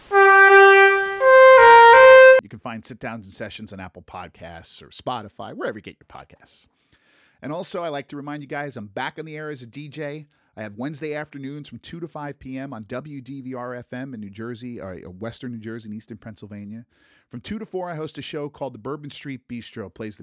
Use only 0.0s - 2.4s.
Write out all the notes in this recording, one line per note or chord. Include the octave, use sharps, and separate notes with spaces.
G4
G4
C5
A#4
C5